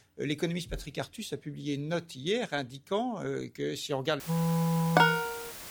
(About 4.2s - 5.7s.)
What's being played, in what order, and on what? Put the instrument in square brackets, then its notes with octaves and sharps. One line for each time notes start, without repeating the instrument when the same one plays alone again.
[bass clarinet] E3
[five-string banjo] A#4 F#5